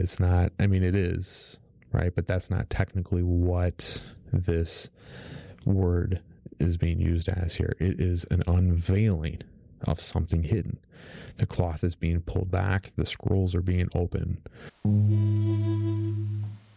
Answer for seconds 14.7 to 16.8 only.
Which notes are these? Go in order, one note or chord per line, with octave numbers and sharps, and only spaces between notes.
G#2
E4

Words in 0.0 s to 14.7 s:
It's not i mean it is right? But that's not technically what this word is being used as here. It is an unveiling of something hidden. The cloth is being pulled back. The scrolls are being opened.